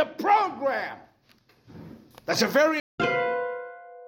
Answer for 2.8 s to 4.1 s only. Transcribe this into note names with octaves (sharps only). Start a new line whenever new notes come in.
B4 C5 F5